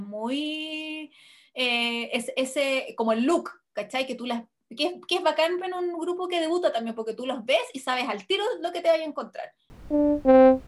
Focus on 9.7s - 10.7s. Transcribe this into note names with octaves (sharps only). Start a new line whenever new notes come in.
D4
C4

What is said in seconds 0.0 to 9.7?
muy... eh, es, ese, como el look, ¿cachai? Que tú las... Que es, que es bacán en un grupo que debuta también, porque tú los ves y sabes al tiro lo que te vaya a encontrar.